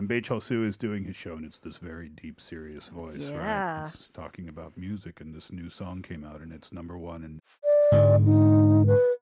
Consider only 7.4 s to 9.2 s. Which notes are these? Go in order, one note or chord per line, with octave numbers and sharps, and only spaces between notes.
D5
G#2 D3 G#3
D#4
B4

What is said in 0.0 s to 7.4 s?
And Bae Chol-soo is doing his show, and it's this very deep, serious voice, right? Yeah. It's talking about music, and this new song came out, and it's number one, and